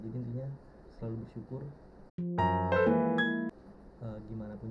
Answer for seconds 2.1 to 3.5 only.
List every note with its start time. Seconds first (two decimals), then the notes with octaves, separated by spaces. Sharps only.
2.18 F3
2.38 F#2 A#5
2.72 A4 B4 C5
2.86 E3 G#3 A#3 E4 B4
3.18 G#6